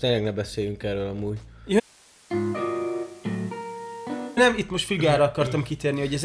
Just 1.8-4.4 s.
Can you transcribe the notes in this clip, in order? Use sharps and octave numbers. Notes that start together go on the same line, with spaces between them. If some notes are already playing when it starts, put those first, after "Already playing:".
G#2 F4
F4 F#4 A4 A#4 D5 D#5
A2 F#3 A3
A#4
B3 D4